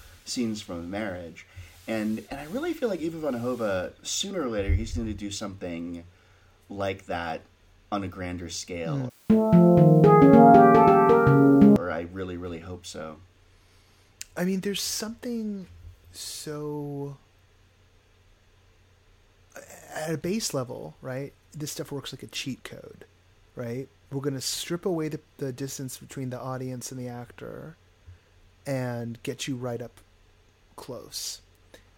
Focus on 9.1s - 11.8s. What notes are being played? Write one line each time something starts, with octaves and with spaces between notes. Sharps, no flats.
A3
F3
D#3
G#4
C#4
A#3
G4
A4
G4
A#4
C#3
G#3